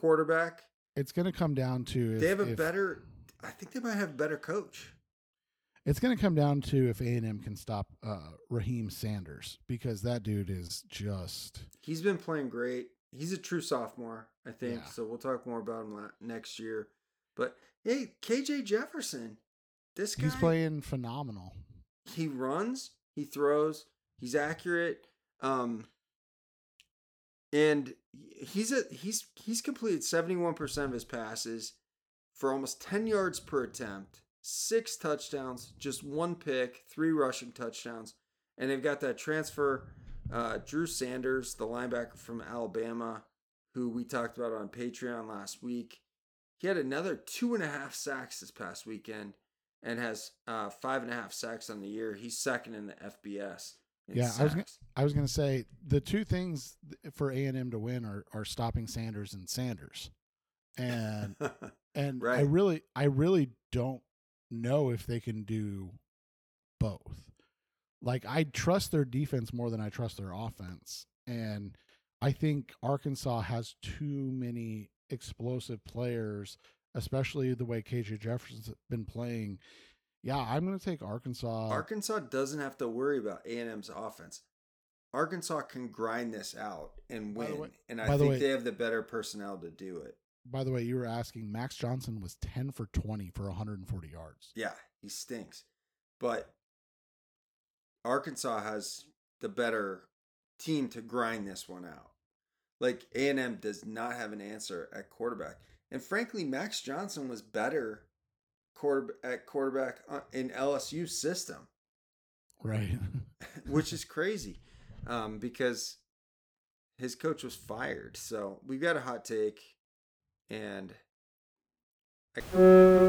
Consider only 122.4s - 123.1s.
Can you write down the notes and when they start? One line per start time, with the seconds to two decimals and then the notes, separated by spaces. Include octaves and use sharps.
122.54 F#3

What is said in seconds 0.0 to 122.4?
quarterback. It's going to come down to if, They have a if- better. I think they might have a better coach. It's going to come down to if A&M can stop uh, Raheim Sanders because that dude is just He's been playing great. He's a true sophomore, I think. Yeah. So we'll talk more about him next year. But hey, KJ Jefferson, this guy, he's playing phenomenal. he runs, he throws, he's accurate. Um, and he's a he's he's completed 71% of his passes for almost 10 yards per attempt, six touchdowns, just one pick, three rushing touchdowns. And they've got that transfer, uh, Drew Sanders, the linebacker from Alabama, who we talked about on Patreon last week. He had another two and a half sacks this past weekend and has uh, five and a half sacks on the year. He's second in the FBS. in Yeah, I was gonna- I was going to say the two things for A&M to win are are stopping Sanders and Sanders. And and I Right. really I really don't know if they can do both. Like I trust their defense more than I trust their offense. And I think Arkansas has too many explosive players, especially the way KJ Jefferson's been playing. Yeah, I'm going to take Arkansas. Arkansas doesn't have to worry about A&M's offense. Arkansas can grind this out and win, way- and I the think way- they have the better personnel to do it. By the way, you were asking Max Johnson was 10 for 20 for 140 yards. Yeah, he stinks, but Arkansas has the better team to grind this one out. Like A&M does not have an answer at quarterback, and frankly, Max Johnson was better quarter at quarterback uh, in LSU's system. Right. which is crazy um, because his coach was fired. So we've got a hot take, and I